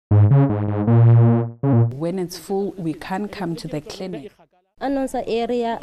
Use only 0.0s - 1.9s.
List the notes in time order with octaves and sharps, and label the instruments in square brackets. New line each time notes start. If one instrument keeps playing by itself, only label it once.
[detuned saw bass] G#2
C#3
G#2
G#2
A#2
C#3
A#2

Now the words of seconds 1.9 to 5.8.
When it's full, we can't come to the clinic. In ons area